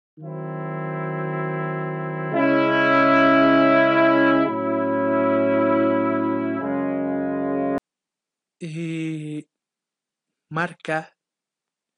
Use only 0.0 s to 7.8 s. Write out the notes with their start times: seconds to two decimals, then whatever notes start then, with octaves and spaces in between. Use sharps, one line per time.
0.19 D#3 F#3 C4 E4
2.32 C#3 G#3 C#4 E4
4.46 A2 F#3 C#4 E4
6.59 F#2 C#3 G#3